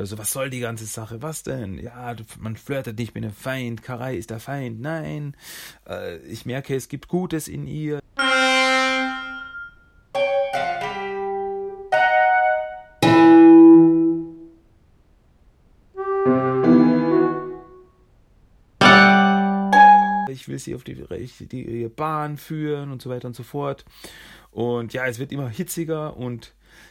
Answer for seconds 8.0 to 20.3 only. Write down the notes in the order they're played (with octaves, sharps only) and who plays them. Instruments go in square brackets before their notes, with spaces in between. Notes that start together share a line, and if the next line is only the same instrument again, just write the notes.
[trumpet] C4 [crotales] F6
[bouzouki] C#5 G5
F3 F5 F#5
G3 G4
[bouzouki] D#5 A#5 [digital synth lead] F#5
[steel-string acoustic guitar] E3
[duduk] G4
[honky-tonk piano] C3
D#3 E3 B3
[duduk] F#4
[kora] G3 D5 F#5 [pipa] C#5 E5
[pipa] G#5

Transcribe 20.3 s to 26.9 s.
Ich will sie auf die richtige Bahn führen und so weiter und so fort. Und ja, es wird immer hitziger und